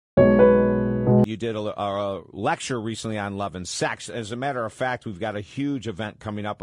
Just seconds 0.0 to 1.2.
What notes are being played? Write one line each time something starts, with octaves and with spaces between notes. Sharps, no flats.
B1 B2 G#3 C#5
B4
B2 G#3